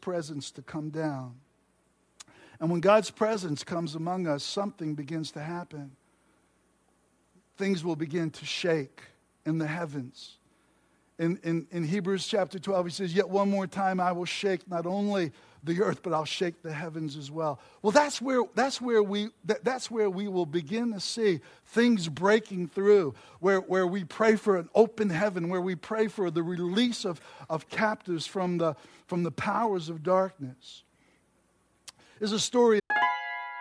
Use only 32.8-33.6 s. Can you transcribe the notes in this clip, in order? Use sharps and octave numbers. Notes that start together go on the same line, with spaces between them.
G#5
F5
B5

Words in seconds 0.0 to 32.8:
presence to come down. And when God's presence comes among us, something begins to happen. Things will begin to shake in the heavens. In, in, in Hebrews chapter 12, he says, Yet one more time I will shake not only the earth, but I'll shake the heavens as well. Well, that's where, that's where, we, that, that's where we will begin to see things breaking through, where, where we pray for an open heaven, where we pray for the release of, of captives from the, from the powers of darkness is a story